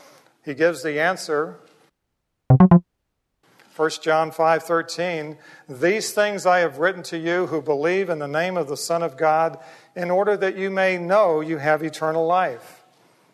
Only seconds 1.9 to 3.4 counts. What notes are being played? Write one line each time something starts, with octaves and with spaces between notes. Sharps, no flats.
C3
F#3
F3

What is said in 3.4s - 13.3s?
1 John 5:13 These things I have written to you who believe in the name of the Son of God in order that you may know you have eternal life.